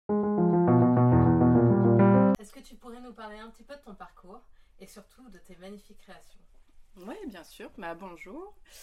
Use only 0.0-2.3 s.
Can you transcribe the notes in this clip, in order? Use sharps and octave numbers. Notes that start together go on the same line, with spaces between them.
G#3
G#3
F3
F3
B2
B2
B2
E2
E2
B2
A#2
G3
A#2
G3
C4